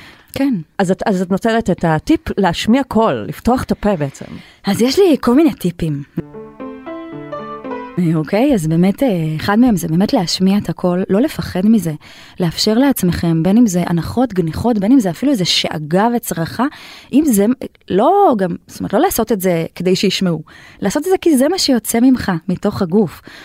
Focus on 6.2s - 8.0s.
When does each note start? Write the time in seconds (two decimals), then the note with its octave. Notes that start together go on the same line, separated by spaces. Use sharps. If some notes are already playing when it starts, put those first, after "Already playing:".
Already playing: D3
6.34 A3
6.60 C4
6.86 E4
7.12 D3
7.32 D5
7.39 A3
7.64 C4
7.71 B4